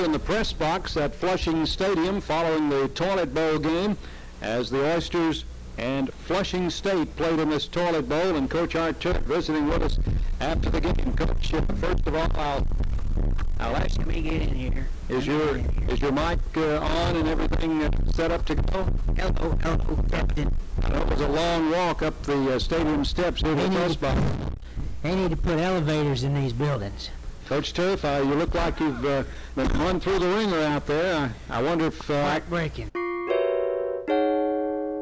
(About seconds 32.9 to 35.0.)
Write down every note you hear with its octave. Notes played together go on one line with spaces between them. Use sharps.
F4 C#6 D6 C7
F#4 G4 A#4 B4 C#5 E5
D#4 G#4 C#5 F#5